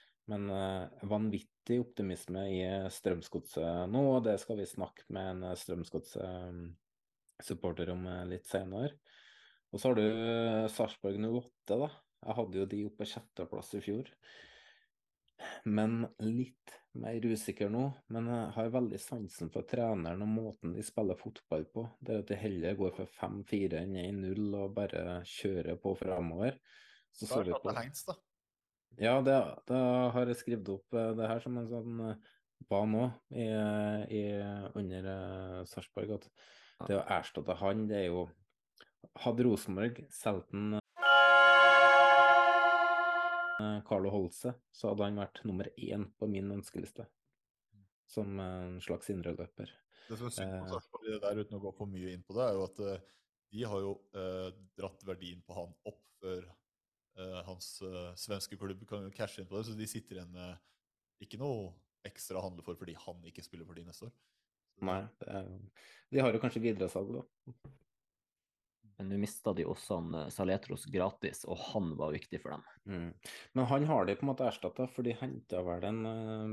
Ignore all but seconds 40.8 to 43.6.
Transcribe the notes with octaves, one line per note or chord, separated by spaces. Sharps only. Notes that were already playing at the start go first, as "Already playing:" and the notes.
F4 C#5 G#5 F6 F#7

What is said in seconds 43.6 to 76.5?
Carlo Holse, så hadde han vært nummer én på min ønskeliste. Som en slags indreløper. Det som er synd på Sarpsborg det der, uten å gå for mye inn på det, er jo at de har jo dratt verdien på han opp før hans svenske klubb kan jo cashe inn på det, så de sitter igjen med ikke noe ekstra å handle for fordi han ikke spiller for de neste år. Nei, er, de har jo kanskje videresalg, da. Men nå mista de også han Saletros gratis, og han var viktig for dem. Mm. Men han har de på en måte erstatta, for de henta vel en